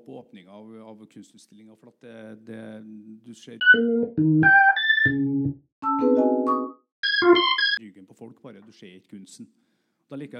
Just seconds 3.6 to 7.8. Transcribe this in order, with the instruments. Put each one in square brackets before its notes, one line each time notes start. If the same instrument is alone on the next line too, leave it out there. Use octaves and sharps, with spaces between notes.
[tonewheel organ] F#6
A#3
D#3
G5
A6
C#3
[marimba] C#4 A5 E6
B3 C4 D#4 G#4 B4
F#4 D#5 G#5
C#6 D#6
[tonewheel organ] G#6
F4
C6
G#6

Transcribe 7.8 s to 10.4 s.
ryggen på folk, bare du ser ikke kunsten. Da liker